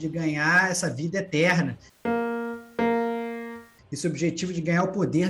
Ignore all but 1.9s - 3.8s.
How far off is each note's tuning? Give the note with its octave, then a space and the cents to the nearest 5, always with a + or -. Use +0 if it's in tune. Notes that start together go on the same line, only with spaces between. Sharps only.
A#3 +5
A#3 -5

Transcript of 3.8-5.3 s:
esse objetivo de ganhar o poder